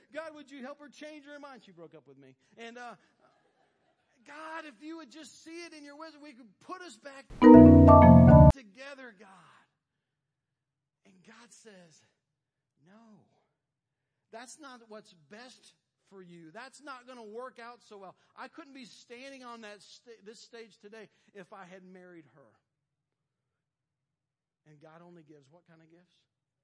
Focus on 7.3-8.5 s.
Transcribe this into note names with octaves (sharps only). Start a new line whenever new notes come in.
B3 D#4 A#4 B4 A#5
F2 D3 E5
C#4
D#5 E5 A5 C#6 D6
C3 F3 A#3
D2 D3 D4 D#5 A5 B5